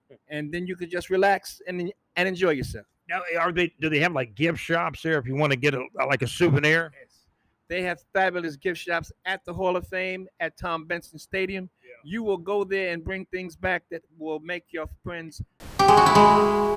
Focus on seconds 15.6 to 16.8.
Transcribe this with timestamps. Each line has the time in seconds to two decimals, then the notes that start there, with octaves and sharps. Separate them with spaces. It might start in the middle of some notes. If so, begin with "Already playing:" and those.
15.79 G4
15.88 G#3
15.97 F#4
16.06 E4
16.15 G#3